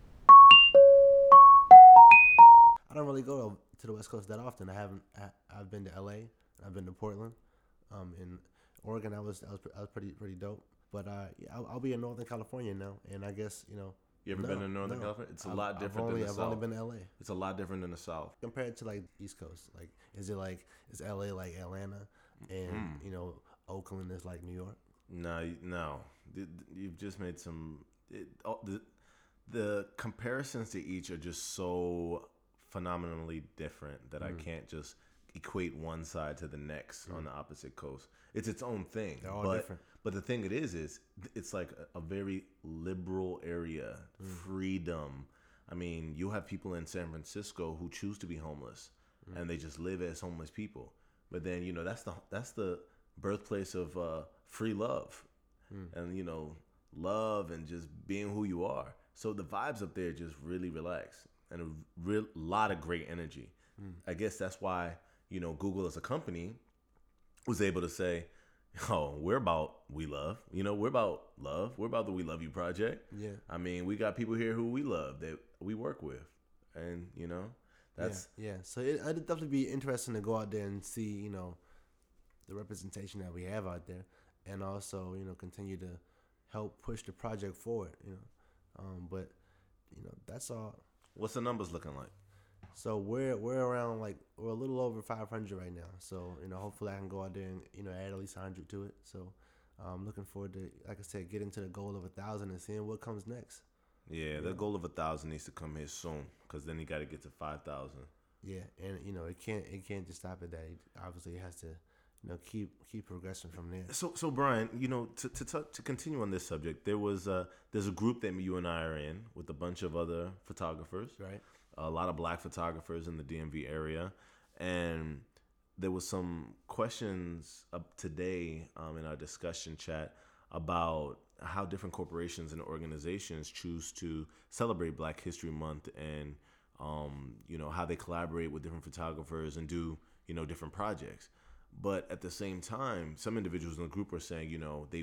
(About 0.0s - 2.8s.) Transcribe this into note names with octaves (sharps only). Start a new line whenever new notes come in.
C#6
F7
C#5
C#6
F#5
A#5
D#7
A#5